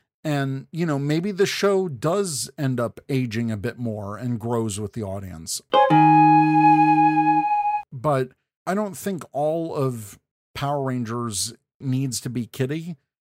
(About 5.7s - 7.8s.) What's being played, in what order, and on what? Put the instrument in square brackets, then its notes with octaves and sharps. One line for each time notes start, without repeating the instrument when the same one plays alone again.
[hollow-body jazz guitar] C5 [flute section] C#5 G#5
[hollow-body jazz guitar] D#3 [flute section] G#5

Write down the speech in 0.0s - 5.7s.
And, you know, maybe the show does end up aging a bit more and grows with the audience.